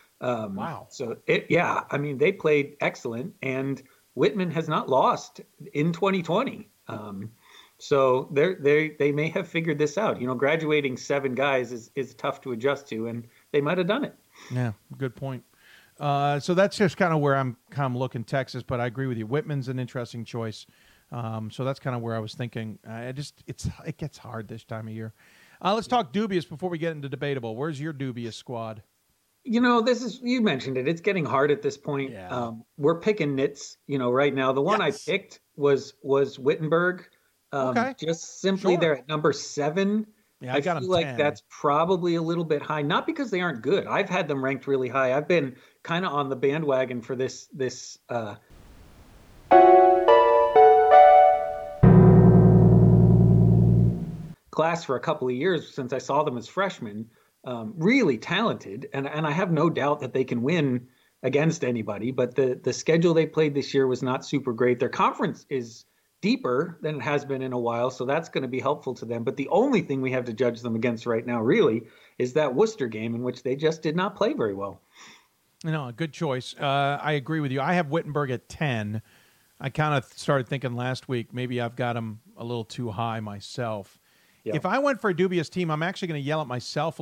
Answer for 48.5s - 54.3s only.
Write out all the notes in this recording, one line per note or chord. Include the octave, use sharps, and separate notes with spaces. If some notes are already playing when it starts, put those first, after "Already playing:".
F4 F#4 C#5 E5 F#5 G#5
A#4 D5 A5 B5
A4 F#5
D5 E5 F#5
A#1 D#3 F#3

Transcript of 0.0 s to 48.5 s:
Um, wow. So it, yeah, I mean, they played excellent, and Whitman has not lost in 2020. Um, so they they they may have figured this out. You know, graduating seven guys is is tough to adjust to, and they might have done it. Yeah, good point. Uh, so that's just kind of where I'm kind of looking Texas, but I agree with you. Whitman's an interesting choice. Um, so that's kind of where I was thinking. I just it's it gets hard this time of year. Uh, let's talk dubious before we get into debatable. Where's your dubious squad? You know, this is you mentioned it. It's getting hard at this point. Yeah. Um, we're picking nits. You know, right now the one yes. I picked was was Wittenberg. Um, okay. Just simply sure. they're at number seven. Yeah, I, I feel like 10. that's probably a little bit high. Not because they aren't good. I've had them ranked really high. I've been kind of on the bandwagon for this this uh,